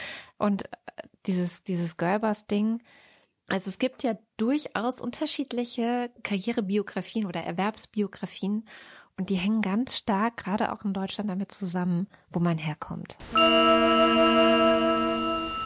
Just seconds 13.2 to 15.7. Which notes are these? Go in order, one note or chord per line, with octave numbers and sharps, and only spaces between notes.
A#3 E4 E5 E6 F7